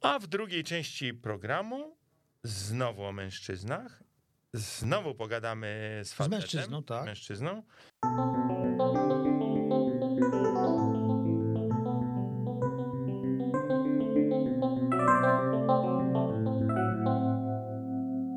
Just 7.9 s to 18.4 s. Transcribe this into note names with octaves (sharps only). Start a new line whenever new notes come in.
B2 A4
C4
B2
F#3
B2
C4
D3 G4
C4
D3
A3
D3
C4
B2
C4
B2 B4
G3 A4
A4
B2
F#4
C4 E4
A2 A4
A3
C4
E3
A2
A3
B2 A4
B3
B2
G3
B2
B3
C3 B4
B3
C3
G3
C3
B3
D3 C5
C4
D3
A3
D3
C4
B2
C4
B2
F#3 E5
D5
B2 C5
D5
C4
C3
A3
C4
F#3
C3
A3
A2
C4
A2
E5
F#3 F#5
A2
C4